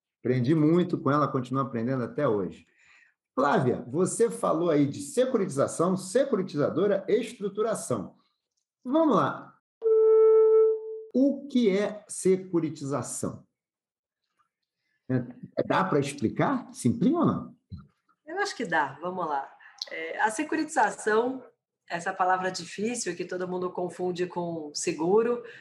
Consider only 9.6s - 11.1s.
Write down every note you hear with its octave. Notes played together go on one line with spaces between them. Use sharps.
A4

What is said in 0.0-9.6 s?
Aprendi muito com ela, continuo aprendendo até hoje. Flávia, você falou aí de securitização, securitizadora, estruturação. Vamos lá.